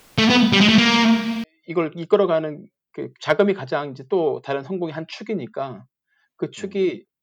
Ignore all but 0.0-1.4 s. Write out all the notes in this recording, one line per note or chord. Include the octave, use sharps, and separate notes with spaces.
A3
B3
G3
G#3
A3
A#3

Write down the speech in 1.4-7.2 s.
이걸 이끌어가는 그 자금이 가장 이제 또 다른 성공의 한 축이니까 그 축이